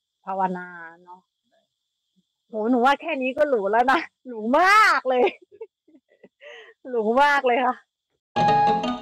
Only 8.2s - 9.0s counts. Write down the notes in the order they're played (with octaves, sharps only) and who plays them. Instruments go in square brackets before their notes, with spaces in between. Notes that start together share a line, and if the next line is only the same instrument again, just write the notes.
[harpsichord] A#2 D#3 F3 [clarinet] G#5
[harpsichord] D3 D#5
F2 A3
[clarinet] B3 [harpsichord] D#4 F#5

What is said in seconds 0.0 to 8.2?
ภาวนาเนาะโหหนูว่าแค่นี้ก็หรูแล้วนะหรูมากเลยหรูมากเลยค่ะ